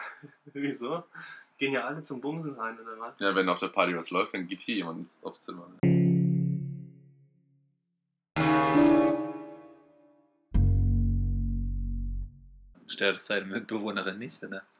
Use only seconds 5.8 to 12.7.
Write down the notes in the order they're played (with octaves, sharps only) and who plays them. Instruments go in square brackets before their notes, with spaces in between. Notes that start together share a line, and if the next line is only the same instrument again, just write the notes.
[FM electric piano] C#3 F3
[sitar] D#2 C#3
[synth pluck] D4 E4 D5
[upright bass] F#1 A#3